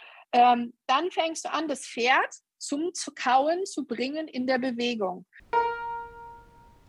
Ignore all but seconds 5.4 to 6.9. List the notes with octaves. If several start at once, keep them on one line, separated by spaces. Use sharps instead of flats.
A#4